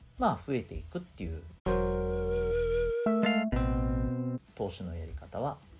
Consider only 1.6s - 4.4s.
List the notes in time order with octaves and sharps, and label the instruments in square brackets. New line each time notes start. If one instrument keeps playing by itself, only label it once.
[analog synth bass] E1 [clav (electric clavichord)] F#3 C5 [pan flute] A#4
[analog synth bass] A3 [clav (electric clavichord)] E5
[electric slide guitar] G#3 A4 F5
[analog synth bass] A1 [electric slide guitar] B2 C4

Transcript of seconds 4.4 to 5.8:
投資のやり方は、